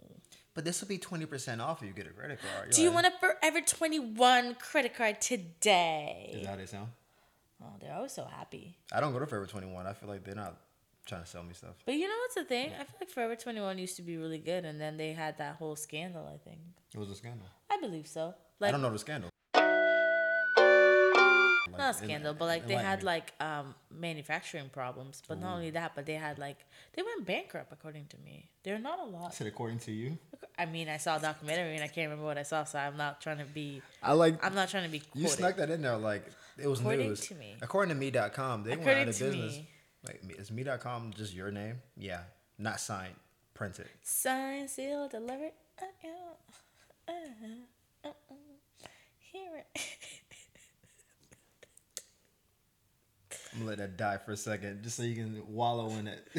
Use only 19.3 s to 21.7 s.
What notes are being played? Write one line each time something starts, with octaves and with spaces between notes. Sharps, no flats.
F#3 D#4 F#4 E5 F#6
A#3 F#4 C5 D5 G5
G3 C4 D6 F6